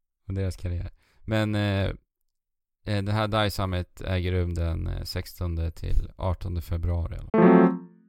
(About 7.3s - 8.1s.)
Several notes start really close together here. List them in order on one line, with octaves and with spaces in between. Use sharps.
A3 F3 F#3 C4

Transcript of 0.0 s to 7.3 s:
och deras karriär. Men eh, eh, det här DICE Summit äger rum den eh, 16 till 18 februari i alla